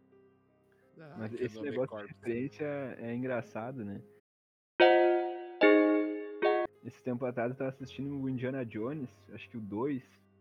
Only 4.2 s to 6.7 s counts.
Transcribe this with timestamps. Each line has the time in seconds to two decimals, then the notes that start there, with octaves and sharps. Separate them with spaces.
4.80 F4 C5 D#5 F#5
5.61 D#4 G#4 C5 D#5 G#5
6.42 F4 G#4 D#5 F#5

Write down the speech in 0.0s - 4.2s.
Ah, Mas esse negócio de referência é engraçado, né?